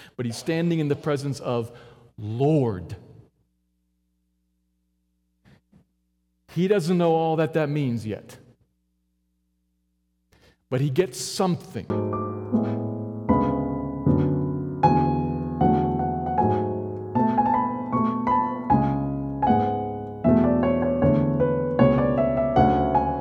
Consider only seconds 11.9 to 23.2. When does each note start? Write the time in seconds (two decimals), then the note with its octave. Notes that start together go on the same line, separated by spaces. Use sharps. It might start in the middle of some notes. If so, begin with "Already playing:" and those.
Already playing: G#2 F#3 A3 D6
12.13 D6
12.52 A2 G#3 B3
13.29 D2 C#3 G#3 B3 B5
14.06 F#2 D3 F#3 B3
14.83 E2 D3 F#3 G#5
15.61 E2 D3 F#3 A3 F#5
15.99 F#5
16.26 F#5
16.38 G#2 F#3 A3 G#5
17.15 B2 A3 A5
17.38 G#5
17.46 A5
17.54 B5
17.93 B2 A3 C#6
18.27 B5
18.31 A5
18.70 C#2 C#3 G#3 G#5
19.42 G#5
19.47 G#2 G#3 B3 F#5
20.24 E2 B2 F#3 A3 E5
20.44 D5
20.63 C#5
20.82 C#5
21.02 E2 D3 A3 C#5
21.40 B4
21.79 C#2 B2 G#3 B3 C#5
21.98 D5
22.18 E5
22.37 E5
22.56 D2 C#3 F#3 A3 F#5
22.95 G#5